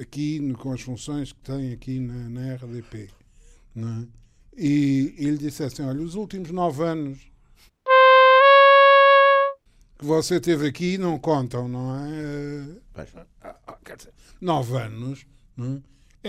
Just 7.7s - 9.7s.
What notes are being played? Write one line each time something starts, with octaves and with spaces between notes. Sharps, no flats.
C5
C#5